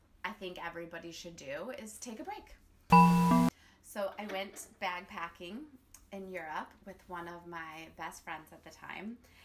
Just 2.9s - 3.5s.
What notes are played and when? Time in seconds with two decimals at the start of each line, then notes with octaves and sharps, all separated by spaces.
2.92 F3 B5
3.31 B3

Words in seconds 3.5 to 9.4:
So I went bagpacking in Europe with one of my best friends at the time.